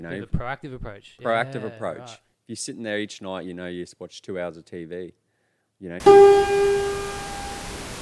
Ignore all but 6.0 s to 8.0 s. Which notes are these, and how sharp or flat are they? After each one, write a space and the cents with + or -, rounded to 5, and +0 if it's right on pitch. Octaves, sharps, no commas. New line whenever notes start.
G4 +35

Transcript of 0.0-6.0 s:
know, proactive approach. proactive Yeah, approach. right. If you're sitting there each night, you know you just watch two hours of TV. You know,